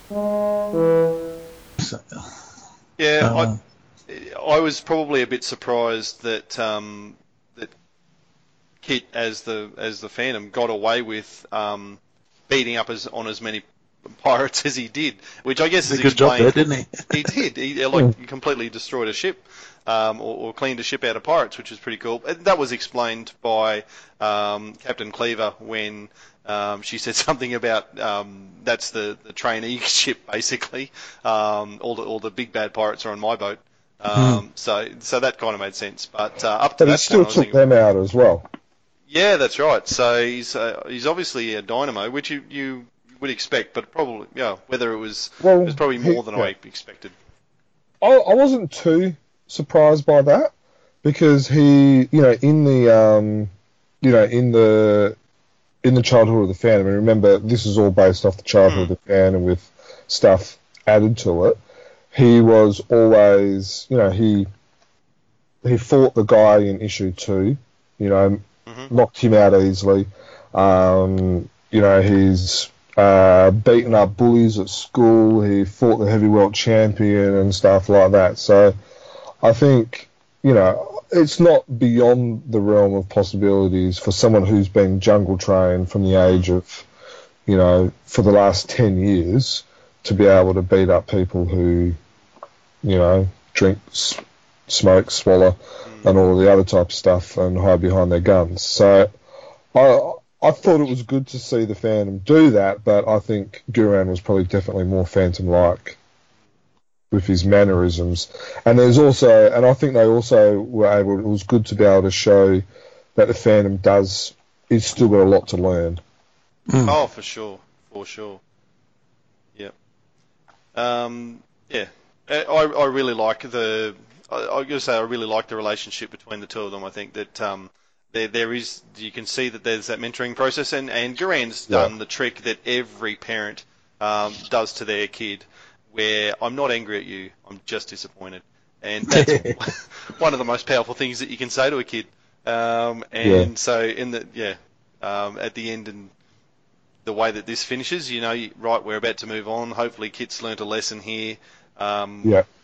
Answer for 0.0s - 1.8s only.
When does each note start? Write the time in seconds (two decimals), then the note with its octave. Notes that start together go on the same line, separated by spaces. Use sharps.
0.12 G#3
0.73 E3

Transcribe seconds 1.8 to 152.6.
So, Yeah, um, I, I was probably a bit surprised that um, that Kit as the as the Phantom got away with um, beating up as on as many pirates as he did, which I guess is a good job there, didn't he? he did. He like completely destroyed a ship, um, or, or cleaned a ship out of pirates, which is pretty cool. And that was explained by um, Captain Cleaver when um, she said something about um, that's the, the trainee ship basically. Um, all the all the big bad pirates are on my boat. Um, So so that kind of made sense. But uh, up to But he that still point, took thinking, them out as well. yeah, that's right. So he's uh, he's obviously a dynamo, which you, you would expect, but probably yeah, whether it was Well, it was probably more than yeah. I expected. I, I wasn't too surprised by that because he, you know, in the, um, you know, in the, in the childhood of the Phantom, and remember this is all based off the childhood of the Phantom with stuff added to it. He was always, you know, he he fought the guy in issue two, you know, Mhm. knocked him out easily. Um, you know, he's uh, beaten up bullies at school. He fought the heavyweight champion and stuff like that. So I think, you know, it's not beyond the realm of possibilities for someone who's been jungle trained from the age of, you know, for the last 10 years to be able to beat up people who, you know, drink, s- smoke, swallow, and all the other type of stuff and hide behind their guns. So I I thought it was good to see the Phantom do that, but I think Guran was probably definitely more Phantom-like with his mannerisms. And there's also, and I think they also were able. It was good to be able to show that the Phantom does. He's still got a lot to learn. Mm. Oh, for sure, for sure. Yep. Um, yeah, I, I really like the. I, I gotta say, I really like the relationship between the two of them. I think that um, there there is you can see that there's that mentoring process, and and Guran's Yeah. done the trick that every parent um, does to their kid, where I'm not angry at you, I'm just disappointed, and that's one of the most powerful things that you can say to a kid. Um, and Yeah. so in the yeah, um, at the end and the way that this finishes, you know, right, we're about to move on. Hopefully, Kit's learnt a lesson here. Um, Yeah,